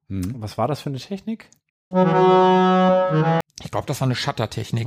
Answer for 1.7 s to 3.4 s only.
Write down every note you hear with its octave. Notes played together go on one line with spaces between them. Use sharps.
F#3
E3
F#3
D#3
E3